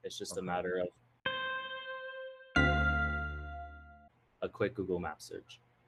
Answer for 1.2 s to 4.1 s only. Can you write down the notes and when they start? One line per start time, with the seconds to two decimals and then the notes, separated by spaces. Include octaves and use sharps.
1.26 C5
2.56 D2 C4 F5 B6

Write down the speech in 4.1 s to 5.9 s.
a quick Google Map search.